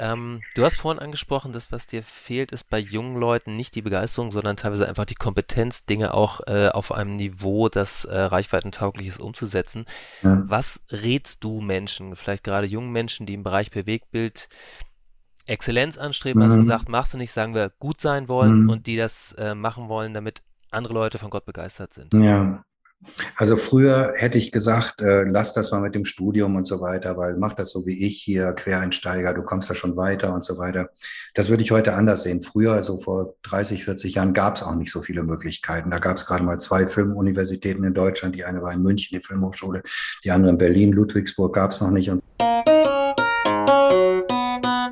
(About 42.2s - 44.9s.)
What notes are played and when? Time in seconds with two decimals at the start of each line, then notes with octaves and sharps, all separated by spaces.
42.40 A#3
42.66 D#4
42.85 C#4
43.18 A#4
43.45 G#2
43.67 C#4
43.90 F#3
44.29 B3
44.63 B3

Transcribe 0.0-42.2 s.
Ähm, du hast vorhin angesprochen, dass was dir fehlt, ist bei jungen Leuten nicht die Begeisterung, sondern teilweise einfach die Kompetenz, Dinge auch äh, auf einem Niveau, das äh, reichweitentauglich ist, umzusetzen. Ja. Was rätst du Menschen, vielleicht gerade jungen Menschen, die im Bereich Bewegtbild Exzellenz anstreben, mhm. hast du gesagt, machst du nicht, sagen wir, gut sein wollen mhm. und die das äh, machen wollen, damit andere Leute von Gott begeistert sind. Ja. Also früher hätte ich gesagt, äh, lass das mal mit dem Studium und so weiter, weil mach das so wie ich hier, Quereinsteiger, du kommst da schon weiter und so weiter. Das würde ich heute anders sehen. Früher, also vor 30, 40 Jahren, gab es auch nicht so viele Möglichkeiten. Da gab es gerade mal zwei Filmuniversitäten in Deutschland. Die eine war in München, die Filmhochschule, die andere in Berlin, Ludwigsburg gab es noch nicht und